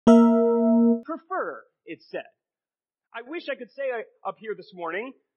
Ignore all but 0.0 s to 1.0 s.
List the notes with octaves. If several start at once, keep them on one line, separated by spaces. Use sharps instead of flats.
A#3 A#4 E5